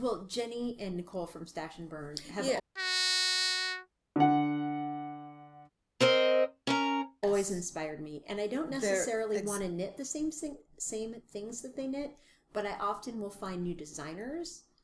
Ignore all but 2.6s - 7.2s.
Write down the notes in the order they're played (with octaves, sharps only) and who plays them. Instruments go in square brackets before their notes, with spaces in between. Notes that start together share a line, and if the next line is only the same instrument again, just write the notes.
[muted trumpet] F#4
[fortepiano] D3 F#5
[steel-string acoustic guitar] C4 A#4 C5 D#5
C#4 A#4 A#5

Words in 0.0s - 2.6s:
Well, Jenny and Nicole from Stash and Burn have Yes.